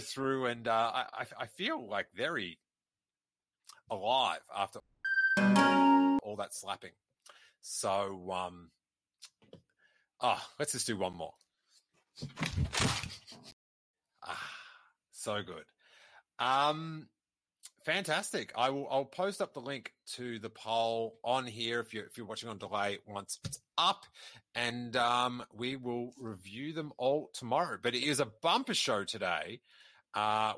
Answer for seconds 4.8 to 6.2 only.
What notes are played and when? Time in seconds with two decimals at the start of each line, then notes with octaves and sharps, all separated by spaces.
5.05 G6
5.37 B2 G3
5.56 C#4 A#4 A#5